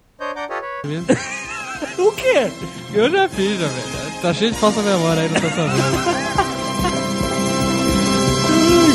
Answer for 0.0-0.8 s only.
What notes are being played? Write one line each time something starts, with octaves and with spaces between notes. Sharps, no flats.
D4 C5 C#5 D#5 G6
D4 D5 F#5 A#5 D6 G6
F4 G4 A4 B4 C#5 D#5
B4 C#5